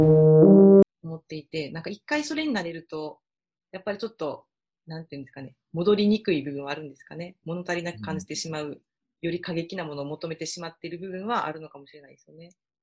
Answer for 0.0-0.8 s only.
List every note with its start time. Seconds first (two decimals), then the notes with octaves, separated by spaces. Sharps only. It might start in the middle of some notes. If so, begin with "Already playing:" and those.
Already playing: D#3
0.44 G3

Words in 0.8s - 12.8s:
思っていて、なんか一回それになれると、やっぱりちょっと、なんていうんですかね、戻りにくい部分はあるんですかね。物足りなく感じてしまう、より過激なものを求めてしまっている部分はあるのかもしれないですよね。